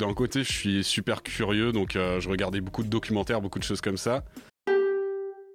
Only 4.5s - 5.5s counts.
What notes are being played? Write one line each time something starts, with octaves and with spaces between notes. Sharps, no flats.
G4